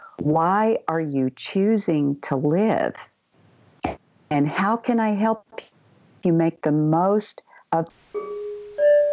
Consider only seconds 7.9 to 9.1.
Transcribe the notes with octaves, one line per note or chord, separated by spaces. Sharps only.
G#4
D5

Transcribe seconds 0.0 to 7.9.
why are you choosing to live and how can i help you make the most of